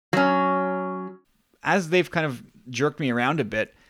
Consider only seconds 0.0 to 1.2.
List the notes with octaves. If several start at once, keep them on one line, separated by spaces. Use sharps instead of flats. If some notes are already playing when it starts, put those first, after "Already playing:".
F#3 C#4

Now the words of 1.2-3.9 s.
as they've kind of jerked me around a bit,